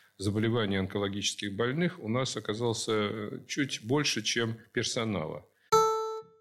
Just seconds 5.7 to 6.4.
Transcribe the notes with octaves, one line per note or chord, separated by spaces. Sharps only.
A4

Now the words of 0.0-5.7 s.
заболеваний онкологических больных у нас оказался э, чуть больше, чем персонала